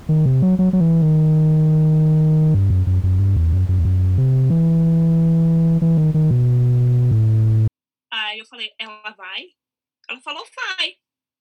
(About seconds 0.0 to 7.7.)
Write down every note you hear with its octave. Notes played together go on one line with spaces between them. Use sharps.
D#3
C3
F#3
F#3
F#3
E3
D#3
G2
F#2
F#2
F#2
G2
E2
F#2
F#2
E2
F#2
C3
E3
E3
D#3
D#3
B2
A2